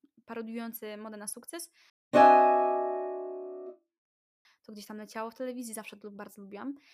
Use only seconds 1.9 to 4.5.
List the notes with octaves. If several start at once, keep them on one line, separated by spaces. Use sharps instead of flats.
C4 D4 F#4 D#5 E5 G#5